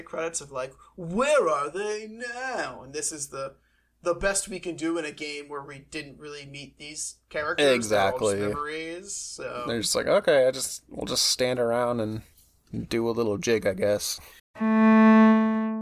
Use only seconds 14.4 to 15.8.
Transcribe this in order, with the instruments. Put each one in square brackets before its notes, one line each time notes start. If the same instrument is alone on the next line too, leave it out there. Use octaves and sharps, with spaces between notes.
[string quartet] A3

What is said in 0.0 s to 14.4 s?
the credits of like where are they now, and this is the the best we can do in a game where we didn't really meet these characters. They're all just Exactly. memories. So They're just like, okay, I just we'll just stand around and do a little jig, I guess.